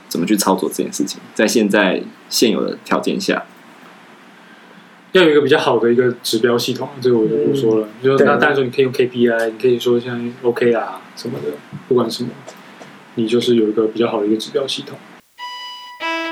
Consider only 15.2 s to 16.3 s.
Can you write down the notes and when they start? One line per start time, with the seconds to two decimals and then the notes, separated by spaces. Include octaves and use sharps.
15.39 B5
16.01 E4